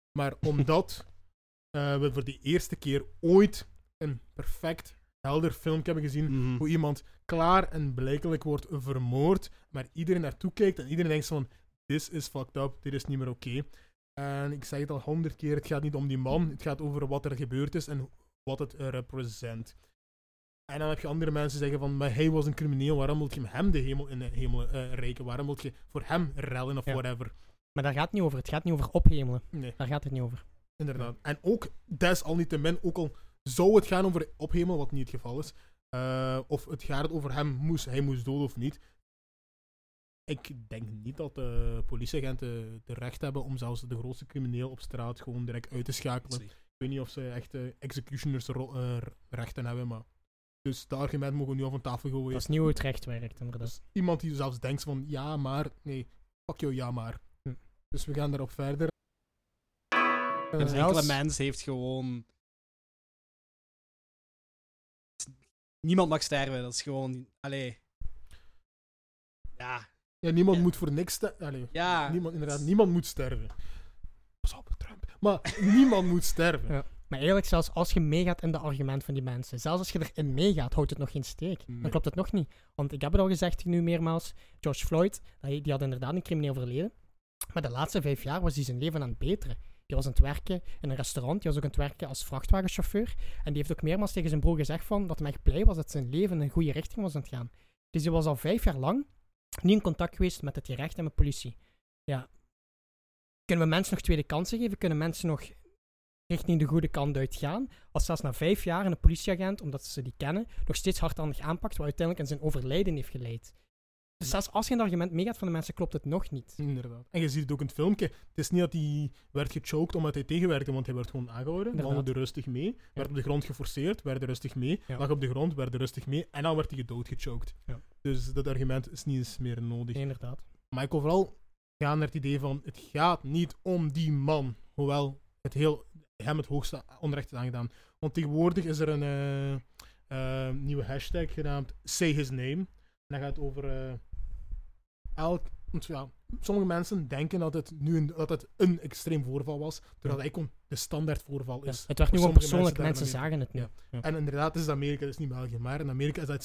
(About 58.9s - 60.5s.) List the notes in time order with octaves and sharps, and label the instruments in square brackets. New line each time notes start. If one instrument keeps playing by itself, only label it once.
[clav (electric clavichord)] B3 E4 B4 [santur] C#5 B5 C#6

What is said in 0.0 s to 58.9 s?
Maar omdat uh, we voor de eerste keer ooit een perfect, helder filmpje hebben gezien. Mm -hmm. Hoe iemand klaar en blijkelijk wordt vermoord. Maar iedereen naartoe kijkt en iedereen denkt van: This is fucked up, dit is niet meer oké. Okay. En ik zeg het al honderd keer, het gaat niet om die man, het gaat over wat er gebeurd is en wat het represent. En dan heb je andere mensen zeggen van, maar hij was een crimineel, waarom moet je hem de hemel in de hemel uh, reiken? Waarom moet je voor hem rellen of whatever? Maar daar gaat het niet over, het gaat niet over ophemelen. Nee. Daar gaat het niet over. Inderdaad. En ook, desalniettemin, ook al zou het gaan over ophemelen, wat niet het geval is, uh, of het gaat over hem, moest, hij moest dood of niet, ik denk niet dat de politieagenten de recht hebben om zelfs de grootste crimineel op straat gewoon direct uit te schakelen. Ik weet niet of ze echt uh, executioners uh, rechten hebben, maar... Dus de argument mogen nu op een tafel gooien. Dat is niet hoe het recht werkt, inderdaad. Dus iemand die zelfs denkt van, ja maar, nee, fuck jou, ja maar. Hm. Dus we gaan daarop verder.